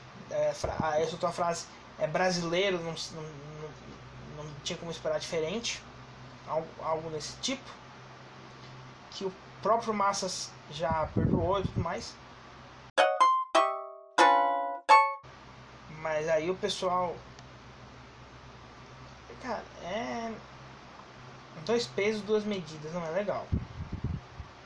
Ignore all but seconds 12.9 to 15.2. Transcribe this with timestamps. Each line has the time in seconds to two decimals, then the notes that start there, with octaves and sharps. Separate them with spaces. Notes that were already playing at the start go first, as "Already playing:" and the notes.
12.98 C#5 D#5 F#5
13.21 C6
13.55 G4 D#5 E5 C#6
14.18 C#4 D4 F4 B4
14.89 C#5 A5 C#6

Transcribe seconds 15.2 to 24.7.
mas aí o pessoal, cara, é dois pesos, duas medidas, não é legal.